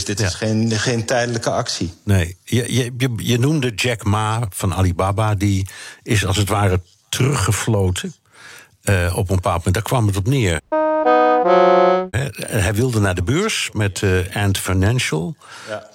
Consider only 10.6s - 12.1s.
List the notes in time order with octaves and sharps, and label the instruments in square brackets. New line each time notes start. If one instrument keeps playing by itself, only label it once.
[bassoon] D#4
[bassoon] B3 [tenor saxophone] D#4
[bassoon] F3 [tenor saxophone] F#3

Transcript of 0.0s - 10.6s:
Dit ja. is geen, geen tijdelijke actie. Nee, je, je, je noemde Jack Ma van Alibaba. Die is als het ware teruggefloten. Uh, op een bepaald moment, daar kwam het op neer.